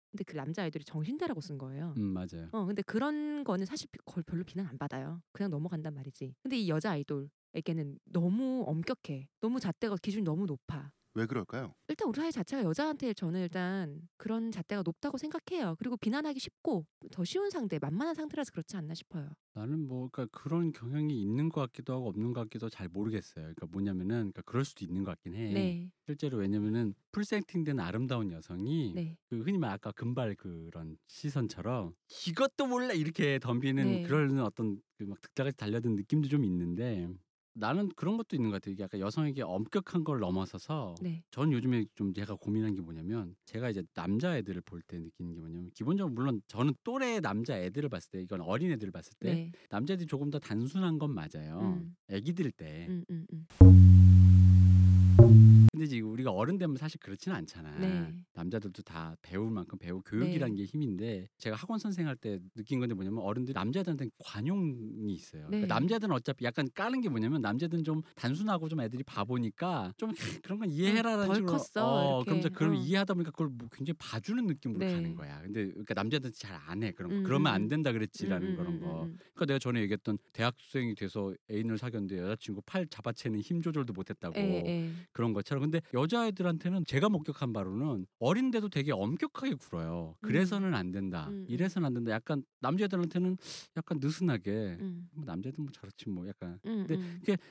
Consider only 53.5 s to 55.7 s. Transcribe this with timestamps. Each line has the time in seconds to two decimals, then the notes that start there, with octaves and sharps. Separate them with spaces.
53.61 F#2
55.19 A#2
55.28 A2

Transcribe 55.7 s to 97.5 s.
근데 이제 우리가 어른 되면 사실 그렇지는 않잖아. 네. 남자들도 다 배울 만큼 배우 교육이라는 게 힘인데 제가 학원 선생할 때 느낀 건데 뭐냐면 어른들이 남자들한테 관용이 있어요. 네. 그러니까 남자들은 어차피 약간 까는 게 뭐냐면 남자들은 좀 단순하고 좀 애들이 바보니까 좀 그런 건 이해해라라는 덜 식으로 컸어, 어, 이렇게. 그러면서 그럼 어. 이해하다 보니까 그걸 뭐 굉장히 봐주는 느낌으로 네. 가는 거야. 근데 그러니까 남자들은 잘안 해 그런 거. 음, 그러면 음, 안 된다 그랬지라는 음, 음, 그런 음, 거. 음. 그러니까 내가 전에 얘기했던 대학생이 돼서 애인을 사귀었는데 여자친구 팔 잡아채는 힘 조절도 못했다고 에, 에. 그런 것처럼 근데 여자애들한테는 제가 목격한 바로는 어린데도 되게 엄격하게 굴어요 그래서는 안 된다 음, 음. 이래서는 안 된다 약간 남자애들한테는 약간 느슨하게 음, 뭐 남자애들 뭐 저렇지 뭐 약간 음, 근데 음.